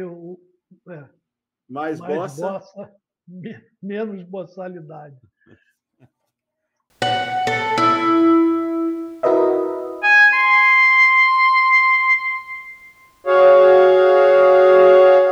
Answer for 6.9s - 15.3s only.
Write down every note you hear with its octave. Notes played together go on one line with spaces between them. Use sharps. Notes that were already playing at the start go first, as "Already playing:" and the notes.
F#5
A4
E4
E4 F#4 A#4 B4 D#5 E5
G#5
C6
F#4 G#4 C#5 F5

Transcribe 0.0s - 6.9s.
O, é, mais, mais bossa, bossa menos boçalidade.